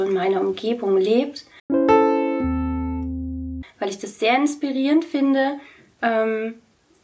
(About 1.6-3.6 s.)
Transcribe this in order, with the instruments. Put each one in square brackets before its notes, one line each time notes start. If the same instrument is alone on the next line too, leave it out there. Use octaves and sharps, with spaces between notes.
[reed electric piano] C#4 E4 C5
[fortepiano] A4
[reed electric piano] D#2 C4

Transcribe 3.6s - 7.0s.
weil ich das sehr inspirierend finde, ähm,